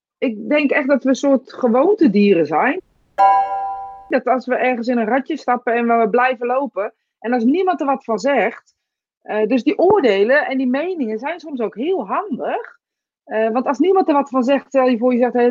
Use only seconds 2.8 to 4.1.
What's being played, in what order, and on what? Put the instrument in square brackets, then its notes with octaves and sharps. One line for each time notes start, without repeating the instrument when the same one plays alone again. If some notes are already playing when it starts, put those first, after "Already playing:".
[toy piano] B4 D5 G5 B5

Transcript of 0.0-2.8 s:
ik denk echt dat we een soort gewoontedieren zijn.